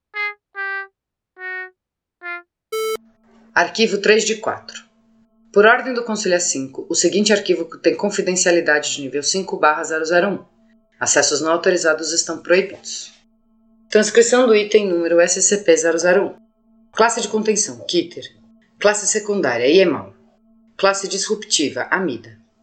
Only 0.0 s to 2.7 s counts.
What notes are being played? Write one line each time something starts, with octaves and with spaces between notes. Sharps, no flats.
G#4
G4
F#4
F4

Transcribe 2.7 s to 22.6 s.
Arquivo 3 de 4. Por ordem do Conselho 5, o seguinte arquivo tem confidencialidade de nível 5/001. Acessos não autorizados estão proibidos. Transcrição do item número SCP-001. Classe de contenção, Kitter. Classe secundária, IEMAL. Classe disruptiva, AMIDA.